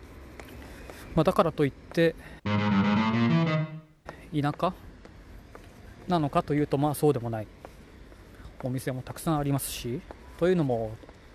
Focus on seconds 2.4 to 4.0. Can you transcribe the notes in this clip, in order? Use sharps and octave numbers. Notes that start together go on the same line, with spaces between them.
G#2
G#2
G2
G#2
A2
A#2
E3
D#3